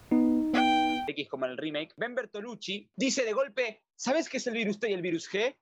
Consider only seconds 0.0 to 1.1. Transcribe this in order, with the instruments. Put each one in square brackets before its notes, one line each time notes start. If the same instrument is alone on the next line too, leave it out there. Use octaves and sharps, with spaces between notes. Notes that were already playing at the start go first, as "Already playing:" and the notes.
[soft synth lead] B3 [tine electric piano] D#4
[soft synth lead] B3 [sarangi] G5